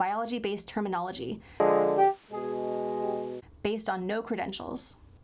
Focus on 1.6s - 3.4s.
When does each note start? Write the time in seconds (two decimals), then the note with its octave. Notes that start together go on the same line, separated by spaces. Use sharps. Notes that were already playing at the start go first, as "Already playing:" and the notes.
Already playing: D3 F3 G#3
1.96 G4
2.30 B2 G#3 G#4
2.99 G4